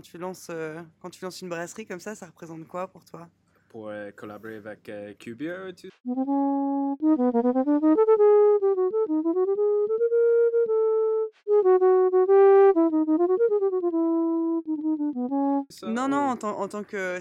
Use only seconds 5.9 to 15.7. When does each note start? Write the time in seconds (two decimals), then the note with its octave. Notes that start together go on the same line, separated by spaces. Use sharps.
6.06 B3
6.16 C4
6.26 C#4
7.01 D#4
7.17 B3
7.33 A#3
7.43 B3
7.54 C4
7.65 D4
7.81 D#4
7.96 A4
8.07 A4
8.18 G#4
8.61 G4
8.76 F#4
8.92 A4
9.08 D#4
9.24 E4
9.34 F#4
9.46 G4
9.56 G#4
9.88 A4
9.99 A#4
10.10 A#4
10.52 A#4
10.67 A4
11.48 G#4
11.64 F#4
11.80 F#4
12.12 F#4
12.27 G4
12.75 E4
12.91 D#4
13.06 D#4
13.18 F4
13.28 F#4
13.38 A#4
13.50 G#4
13.60 G4
13.71 F#4
13.82 F4
13.92 E4
14.67 D#4
14.77 D4
14.82 D#4
14.98 D4
15.14 B3
15.30 C#4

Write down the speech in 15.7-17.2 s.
ça Non, non, en, tant- en tant que,